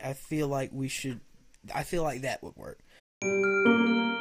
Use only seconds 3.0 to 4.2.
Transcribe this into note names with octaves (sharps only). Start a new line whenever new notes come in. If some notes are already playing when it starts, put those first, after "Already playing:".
G3 D7
F6
A#3 G7
F6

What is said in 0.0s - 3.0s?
I feel like we should. I feel like that would work.